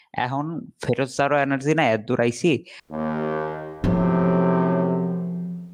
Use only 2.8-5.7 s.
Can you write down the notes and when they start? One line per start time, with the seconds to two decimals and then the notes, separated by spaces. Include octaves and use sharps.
2.91 D#2
3.84 F#2 A2 C3 F3 B3